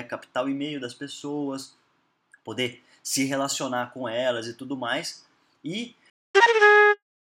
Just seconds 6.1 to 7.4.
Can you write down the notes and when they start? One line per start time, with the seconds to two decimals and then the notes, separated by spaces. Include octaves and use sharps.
6.35 G4
6.41 A#5
6.47 A#4
6.54 A4
6.60 G#4